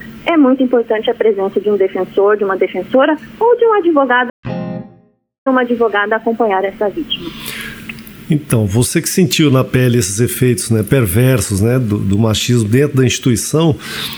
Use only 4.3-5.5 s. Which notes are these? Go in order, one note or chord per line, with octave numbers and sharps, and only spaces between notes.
C2 A#2 F3 G#3 C4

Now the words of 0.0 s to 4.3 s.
é muito importante a presença de um defensor, de uma defensora ou de um advogado